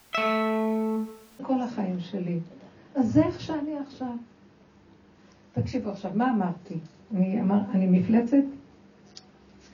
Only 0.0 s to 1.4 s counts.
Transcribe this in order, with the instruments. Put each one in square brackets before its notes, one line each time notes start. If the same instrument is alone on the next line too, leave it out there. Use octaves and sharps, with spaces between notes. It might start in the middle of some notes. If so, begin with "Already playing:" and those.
[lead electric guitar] A3 E5